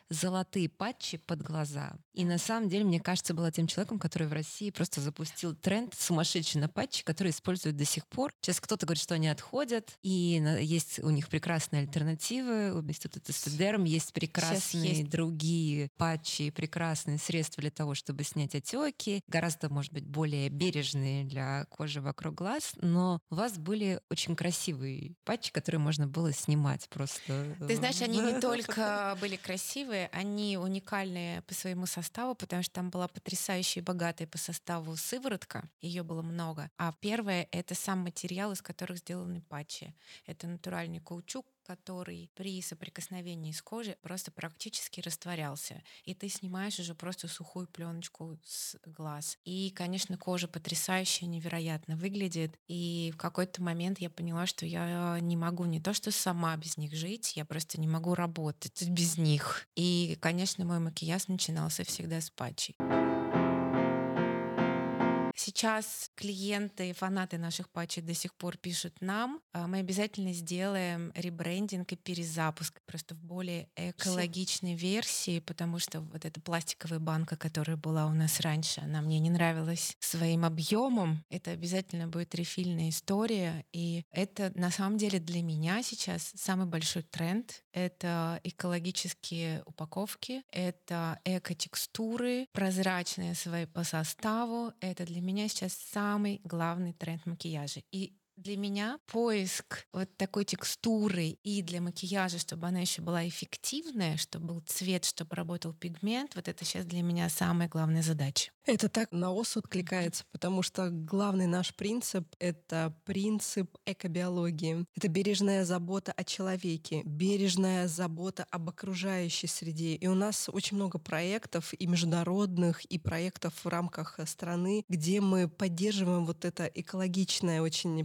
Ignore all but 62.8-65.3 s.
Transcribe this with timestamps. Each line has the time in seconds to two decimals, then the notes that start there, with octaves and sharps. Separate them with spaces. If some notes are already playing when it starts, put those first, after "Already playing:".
Already playing: F2 C3 F3 G#3 E4
62.90 F2 C3 F3 G#3 E4
63.31 F2 C3 F3 G#3 E4
63.73 C3 F3 A#3
64.16 C3 F3 A#3
64.57 C3 F3 A#3
65.00 C3 F3 A#3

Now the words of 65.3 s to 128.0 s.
Сейчас клиенты, фанаты наших патчей до сих пор пишут нам. А мы обязательно сделаем ребрендинг и перезапуск просто в более эко экологичной версии, потому что вот эта пластиковая банка, которая была у нас раньше, она мне не нравилась своим объемом. Это обязательно будет рефильная история. И это на самом деле для меня сейчас самый большой тренд. Это экологические упаковки, это эко-текстуры, прозрачные свои по составу. Это для меня сейчас самый главный тренд макияжа. И для меня поиск вот такой текстуры и для макияжа, чтобы она еще была эффективная, чтобы был цвет, чтобы работал пигмент, вот это сейчас для меня самая главная задача. Это так на ос откликается, потому что главный наш принцип— это принцип экобиологии. Это бережная забота о человеке, бережная забота об окружающей среде. И у нас очень много проектов и международных, и проектов в рамках страны, где мы поддерживаем вот это экологичное очень